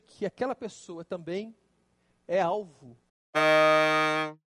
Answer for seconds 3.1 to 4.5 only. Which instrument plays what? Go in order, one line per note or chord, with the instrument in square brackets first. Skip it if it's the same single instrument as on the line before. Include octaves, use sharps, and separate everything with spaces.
[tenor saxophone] D#3 [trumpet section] D#5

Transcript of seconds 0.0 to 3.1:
que aquela pessoa também é alvo